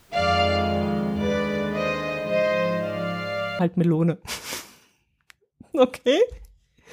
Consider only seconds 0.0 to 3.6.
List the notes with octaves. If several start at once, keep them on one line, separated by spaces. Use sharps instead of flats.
F2 D#3 G#3 D5 F5
D#2 D3 G#3 B4 D5
C5 D#5
G#2 F3 G#3 C5 D#5
D5 F5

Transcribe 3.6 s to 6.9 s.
halt Melone. okay.